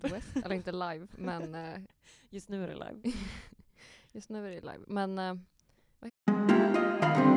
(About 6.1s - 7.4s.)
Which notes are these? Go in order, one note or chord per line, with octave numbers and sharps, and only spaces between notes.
G#3
A3 A#3 E4 F4 G4
F4 D#5
D#3 F5 B5
D3 G3 C4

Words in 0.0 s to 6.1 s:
West. Eller inte live, men eh, Just nu är det live. just nu är det live. Men eh, vad